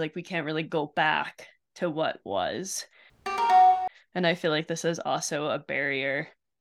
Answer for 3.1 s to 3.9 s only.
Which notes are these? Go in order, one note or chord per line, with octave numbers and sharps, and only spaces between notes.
G4
A#4
F#4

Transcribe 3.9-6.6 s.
And I feel like this is also a barrier